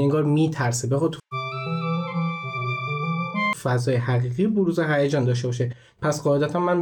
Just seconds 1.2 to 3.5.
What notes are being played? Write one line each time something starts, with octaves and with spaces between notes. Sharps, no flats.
C3 D6
C3 E6
E3
E3 D6
F3
C6
E3 D6
C3
C3
B2
C3
D3
D3
E3
F3
G#3 C6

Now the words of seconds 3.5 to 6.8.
فضای حقیقی بروز هیجان داشته باشه. پس قاعدتا من